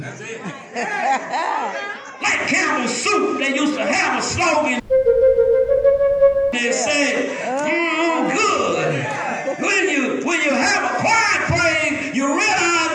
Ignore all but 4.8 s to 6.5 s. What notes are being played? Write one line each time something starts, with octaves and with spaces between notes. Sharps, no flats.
C5
A#4
C5
A#4
C5
C#5
C#5
C#5
C#5